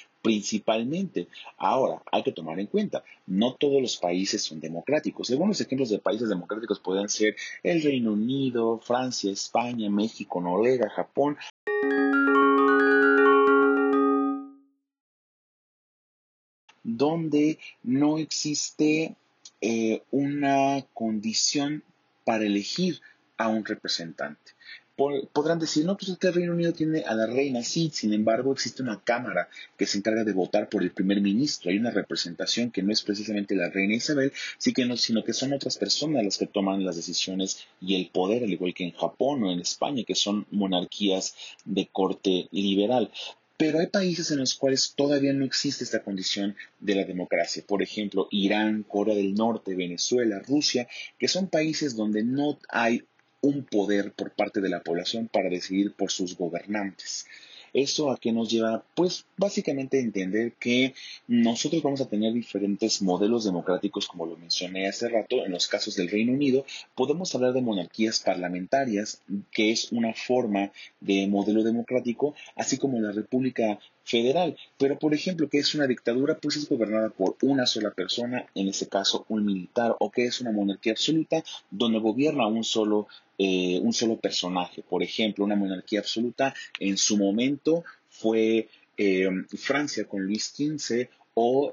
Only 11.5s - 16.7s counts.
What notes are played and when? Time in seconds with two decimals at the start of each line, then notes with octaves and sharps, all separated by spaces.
11.67 G#4 A#6
11.83 C#4
11.91 G#6
11.98 C#4
12.13 C#4 F6
12.27 G#4
12.35 C#6
12.42 C#4
12.58 G#4 D#6
12.68 F#6
12.72 C#4
12.80 G#6
12.87 G#4 F#6
13.02 C#4 F6
13.18 G#4
13.26 C#6
13.33 G#4
13.47 C#4 F6
13.63 C#4
13.77 G#4
13.93 C#4 D#6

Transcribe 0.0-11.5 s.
principalmente. Ahora, hay que tomar en cuenta, no todos los países son democráticos. Algunos ejemplos de países democráticos pueden ser el Reino Unido, Francia, España, México, Noruega, Japón,